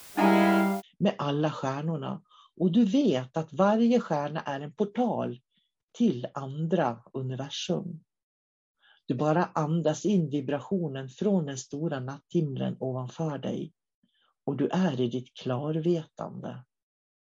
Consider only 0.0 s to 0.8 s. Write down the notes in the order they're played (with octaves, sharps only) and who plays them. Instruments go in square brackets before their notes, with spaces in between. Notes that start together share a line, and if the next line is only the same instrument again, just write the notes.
[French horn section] D#3 E4 [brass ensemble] G3 F5 [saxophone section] G#3 [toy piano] D#4 F#5 A#5